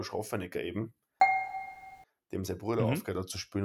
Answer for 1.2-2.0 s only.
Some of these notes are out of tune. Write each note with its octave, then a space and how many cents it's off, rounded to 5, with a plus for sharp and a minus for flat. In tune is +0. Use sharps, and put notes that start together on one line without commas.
G5 -45